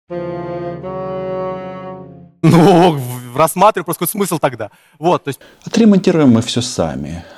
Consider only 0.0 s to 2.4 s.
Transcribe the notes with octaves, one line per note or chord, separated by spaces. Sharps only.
D#2 C#3 E3 F3
D#2 C#3 E3 F#3
F2 C#3 F3